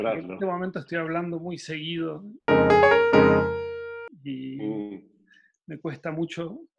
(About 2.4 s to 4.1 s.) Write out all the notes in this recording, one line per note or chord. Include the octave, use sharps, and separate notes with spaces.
F2 C#3 G#3 D#4 A#4
G#4
C#5
A#4
F2 C#3 G#3 D#4 A#4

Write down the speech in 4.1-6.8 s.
y mm. me cuesta mucho